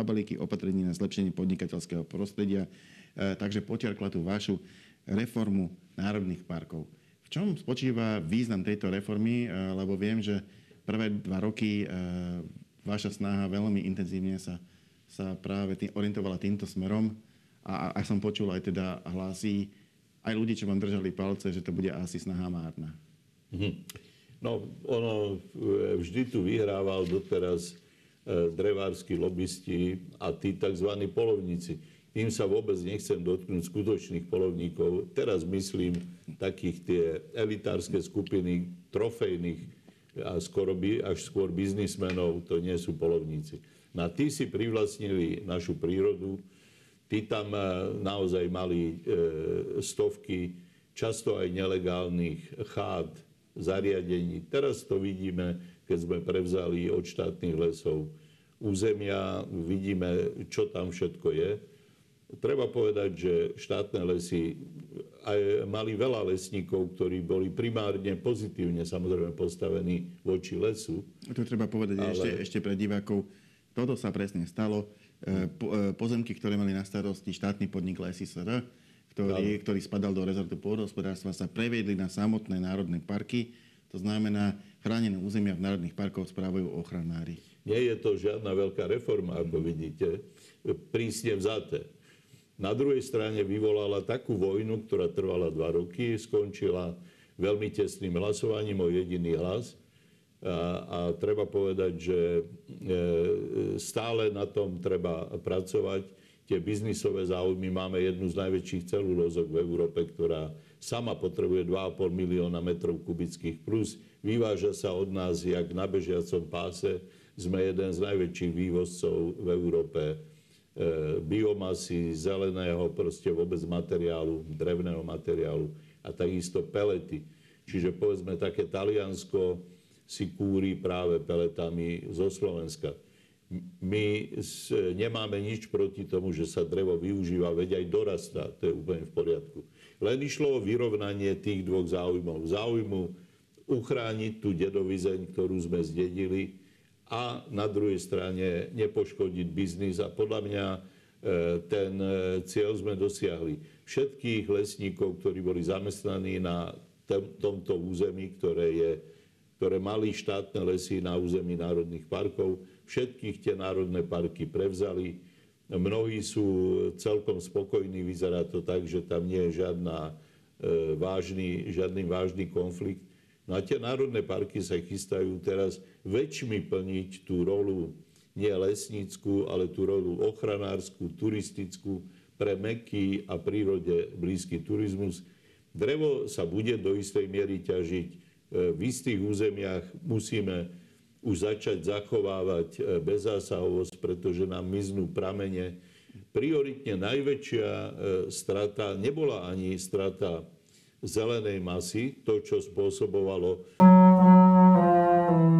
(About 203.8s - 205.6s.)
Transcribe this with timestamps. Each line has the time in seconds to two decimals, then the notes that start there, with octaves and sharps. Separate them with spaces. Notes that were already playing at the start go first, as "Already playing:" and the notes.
Already playing: F#3
204.21 F#3
204.74 F3
205.28 E3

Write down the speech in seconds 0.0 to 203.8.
balíky opatrení na zlepšenie podnikateľského prostredia, e, takže počiarkla tú vašu reformu národných parkov. V čom spočíva význam tejto reformy? E, lebo viem, že prvé dva roky e, vaša snaha veľmi intenzívne sa, sa práve tým, orientovala týmto smerom a, a som počul aj teda hlasy aj ľudí, čo vám držali palce, že to bude asi snaha márna. Mhm. No, ono e, vždy tu vyhrával doteraz e, drevársky lobbysti a tí tzv. polovníci. Tým sa vôbec nechcem dotknúť skutočných polovníkov. Teraz myslím takých tie elitárske skupiny trofejných a skoro by, až skôr biznismenov, to nie sú polovníci. Na tí si privlastnili našu prírodu, Tí tam e, naozaj mali e, stovky, často aj nelegálnych chád, zariadení. Teraz to vidíme, keď sme prevzali od štátnych lesov územia, vidíme, čo tam všetko je. Treba povedať, že štátne lesy aj mali veľa lesníkov, ktorí boli primárne pozitívne samozrejme postavení voči lesu. To treba povedať ale... ešte, ešte pre divákov. Toto sa presne stalo pozemky, ktoré mali na starosti štátny podnik Lesy SR, ktorý, ktorý spadal do rezortu pôdohospodárstva, sa previedli na samotné národné parky. To znamená, chránené územia v národných parkoch správajú ochranári. Nie je to žiadna veľká reforma, ako vidíte, prísne vzaté. Na druhej strane vyvolala takú vojnu, ktorá trvala dva roky, skončila veľmi tesným hlasovaním o jediný hlas a, treba povedať, že e, stále na tom treba pracovať. Tie biznisové záujmy máme jednu z najväčších celulózok v Európe, ktorá sama potrebuje 2,5 milióna metrov kubických plus. Vyváža sa od nás jak na bežiacom páse. Sme jeden z najväčších vývozcov v Európe e, biomasy, zeleného, proste vôbec materiálu, drevného materiálu a takisto pelety. Čiže povedzme také Taliansko, si kúri práve peletami zo Slovenska. My nemáme nič proti tomu, že sa drevo využíva, veď aj dorastá, to je úplne v poriadku. Len išlo o vyrovnanie tých dvoch záujmov. Záujmu uchrániť tú dedovizeň, ktorú sme zdedili a na druhej strane nepoškodiť biznis. A podľa mňa e, ten e, cieľ sme dosiahli. Všetkých lesníkov, ktorí boli zamestnaní na tomto území, ktoré je ktoré mali štátne lesy na území národných parkov. Všetkých tie národné parky prevzali. Mnohí sú celkom spokojní, vyzerá to tak, že tam nie je žiadna vážny, žiadny vážny konflikt. No a tie národné parky sa chystajú teraz väčšmi plniť tú rolu nie lesnícku, ale tú rolu ochranárskú, turistickú, pre meký a prírode blízky turizmus. Drevo sa bude do istej miery ťažiť. E, v istých územiach musíme už začať zachovávať e, bezzásahovosť, pretože nám miznú pramene. Prioritne najväčšia e, strata nebola ani strata zelenej masy, to, čo spôsobovalo